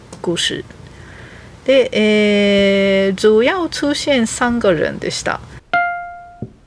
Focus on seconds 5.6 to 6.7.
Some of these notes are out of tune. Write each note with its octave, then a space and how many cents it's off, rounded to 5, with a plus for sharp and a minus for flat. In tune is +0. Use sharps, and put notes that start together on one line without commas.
F5 +5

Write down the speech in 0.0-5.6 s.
故事。で、えー、主要出现三个人でした。